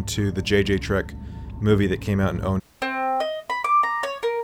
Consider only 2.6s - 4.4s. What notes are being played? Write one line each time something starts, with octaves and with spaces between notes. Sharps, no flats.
C4
D#5
B5
D6
A#5
C#5
A#4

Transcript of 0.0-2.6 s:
to the JJ Trek movie that came out in